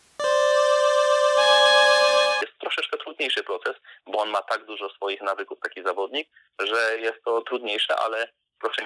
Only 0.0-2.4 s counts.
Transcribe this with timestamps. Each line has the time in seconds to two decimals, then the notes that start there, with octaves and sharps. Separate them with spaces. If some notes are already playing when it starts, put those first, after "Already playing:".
0.20 C5 D5
1.38 G#5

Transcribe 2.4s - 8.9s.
Jest troszeczkę trudniejszy proces, bo on ma tak dużo swoich nawyków, taki zawodnik, że jest to trudniejsze, ale proszę